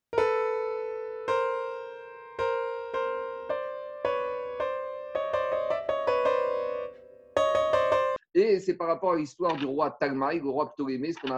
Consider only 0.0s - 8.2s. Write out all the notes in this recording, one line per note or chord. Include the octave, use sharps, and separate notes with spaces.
A#4
A4 B4
A#4 C5
A#4 C5
A#4 C5
C5 D5
B4 C#5
C5 D5
C#5 D#5
C5 D5
C#5 D#5
D5 E5
C#5 D#5
B4 C#5
C5 D5
C#5 D#5
C#5 D#5
C5 D5
C5 D5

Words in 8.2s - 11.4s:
Et c'est par rapport à l'histoire du roi Tagmaï, le roi Ptolémée, ce qu'on a